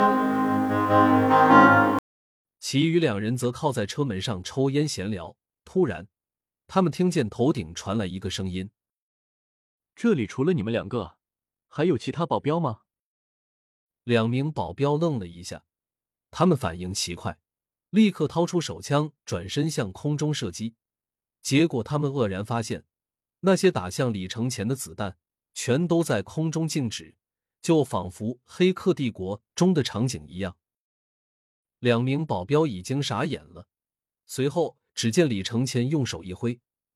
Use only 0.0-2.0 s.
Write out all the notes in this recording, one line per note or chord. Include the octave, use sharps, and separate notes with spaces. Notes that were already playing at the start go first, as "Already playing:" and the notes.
Already playing: G#3 C4
D#3
G#2
G#2
G#2 G#3
G#2 G#3 C4
D#3
D#3 C4 D#4
G#2 C#4 F4
G#2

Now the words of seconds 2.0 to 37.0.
其余两人则靠在车门上抽烟闲聊。突然，他们听见头顶传来一个声音：“这里除了你们两个，还有其他保镖吗？”两名保镖愣了一下，他们反应奇快，立刻掏出手枪，转身向空中射击。结果他们愕然发现，那些打向李承前的子弹全都在空中静止，就仿佛《黑客帝国》中的场景一样。两名保镖已经傻眼了。随后，只见李承前用手一挥，